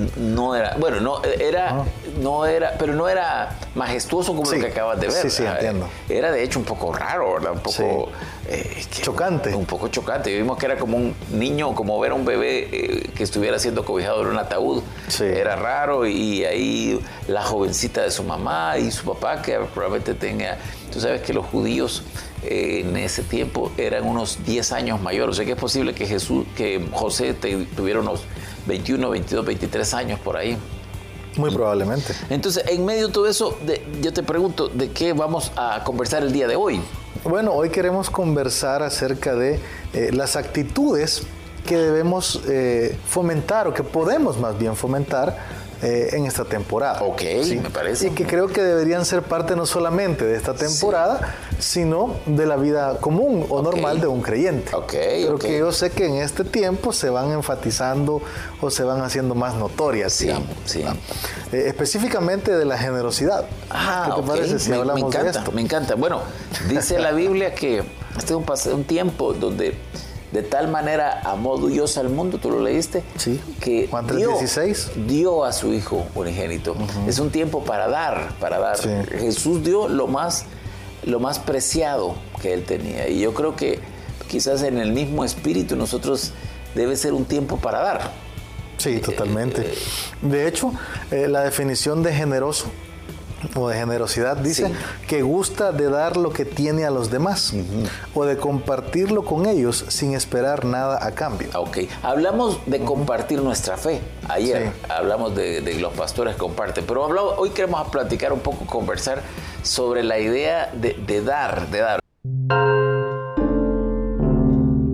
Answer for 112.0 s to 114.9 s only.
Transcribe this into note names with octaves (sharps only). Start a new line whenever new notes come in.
C3
G#4 C5 F5 A#5 F6
F1 A3 C#4 D4
D2 C3